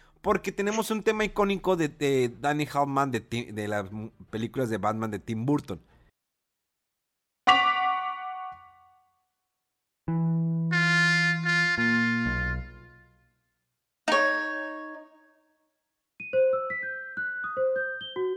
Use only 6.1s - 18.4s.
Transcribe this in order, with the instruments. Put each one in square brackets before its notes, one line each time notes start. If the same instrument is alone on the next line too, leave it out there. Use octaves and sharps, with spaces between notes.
[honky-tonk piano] F#5 C#6 D6 B6 F7
[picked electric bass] E3
[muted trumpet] F4
F4
[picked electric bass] A#2 [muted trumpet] F4
[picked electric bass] B1
[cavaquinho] D#4 C#5
[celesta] D#7
C5
E6
B6
G6
F#6
D#6
C5
G6
G7
F#4